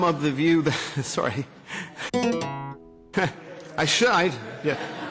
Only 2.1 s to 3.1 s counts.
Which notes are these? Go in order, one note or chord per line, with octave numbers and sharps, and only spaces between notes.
B3
A#3
E3
C#3